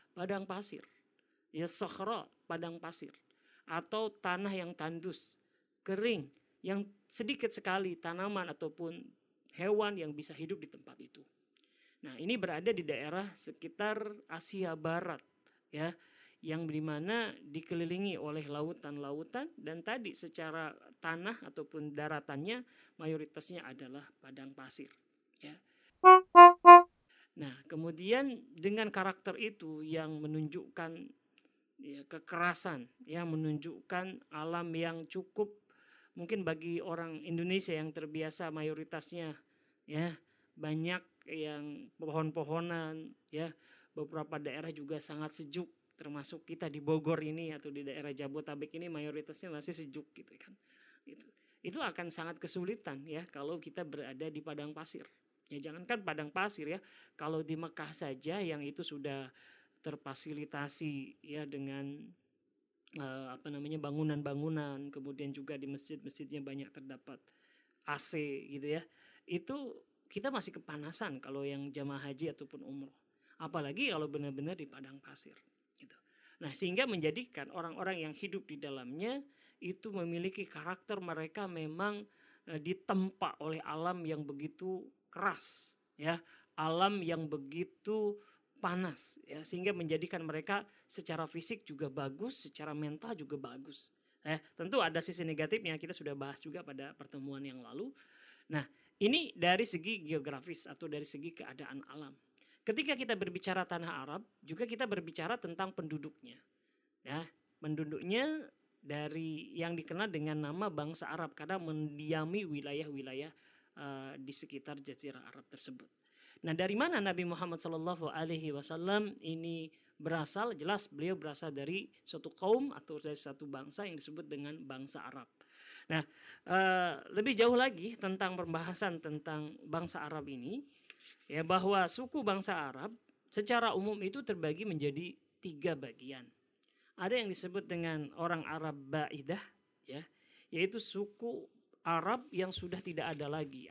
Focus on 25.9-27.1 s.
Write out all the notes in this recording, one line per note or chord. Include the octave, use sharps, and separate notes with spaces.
F#4
F4
F4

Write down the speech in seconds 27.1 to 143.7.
Nah kemudian dengan karakter itu yang menunjukkan ya, kekerasan yang menunjukkan alam yang cukup mungkin bagi orang Indonesia yang terbiasa mayoritasnya ya banyak yang pohon-pohonan ya beberapa daerah juga sangat sejuk termasuk kita di Bogor ini atau di daerah Jabotabek ini mayoritasnya masih sejuk gitu kan itu itu akan sangat kesulitan ya kalau kita berada di padang pasir Ya jangankan padang pasir ya, kalau di Mekah saja yang itu sudah terfasilitasi ya dengan uh, apa namanya bangunan-bangunan, kemudian juga di masjid-masjidnya banyak terdapat AC gitu ya. Itu kita masih kepanasan kalau yang jamaah haji ataupun umroh. Apalagi kalau benar-benar di padang pasir. Nah, sehingga menjadikan orang-orang yang hidup di dalamnya itu memiliki karakter mereka memang uh, ditempa oleh alam yang begitu keras ya, alam yang begitu panas ya sehingga menjadikan mereka secara fisik juga bagus, secara mental juga bagus. Eh, tentu ada sisi negatifnya kita sudah bahas juga pada pertemuan yang lalu. Nah, ini dari segi geografis atau dari segi keadaan alam. Ketika kita berbicara tanah Arab, juga kita berbicara tentang penduduknya. Ya, penduduknya dari yang dikenal dengan nama bangsa Arab karena mendiami wilayah-wilayah uh, di sekitar Jazirah Arab tersebut. Nah, dari mana Nabi Muhammad Shallallahu Alaihi Wasallam ini berasal? Jelas beliau berasal dari suatu kaum atau dari satu bangsa yang disebut dengan bangsa Arab. Nah, uh, lebih jauh lagi tentang pembahasan tentang bangsa Arab ini, ya bahwa suku bangsa Arab secara umum itu terbagi menjadi tiga bagian. Ada yang disebut dengan orang Arab Ba'idah, ya, yaitu suku Arab yang sudah tidak ada lagi.